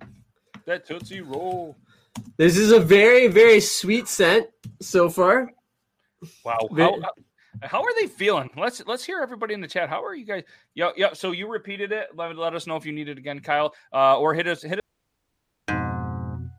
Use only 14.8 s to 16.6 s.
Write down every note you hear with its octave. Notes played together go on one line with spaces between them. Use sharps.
F2 G#2 B2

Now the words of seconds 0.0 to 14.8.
That Tootsie roll. this is a very, very sweet scent so far. Wow. How, how are they feeling? Let's let's hear everybody in the chat. How are you guys? Yeah, yeah. So you repeated it. Let, let us know if you need it again, Kyle, uh, or hit us hit